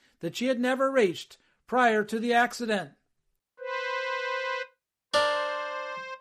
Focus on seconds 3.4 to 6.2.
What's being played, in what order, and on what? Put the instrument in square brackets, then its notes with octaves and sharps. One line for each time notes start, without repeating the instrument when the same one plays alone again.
[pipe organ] B4 C5
[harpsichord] D4 A#4 [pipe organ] C5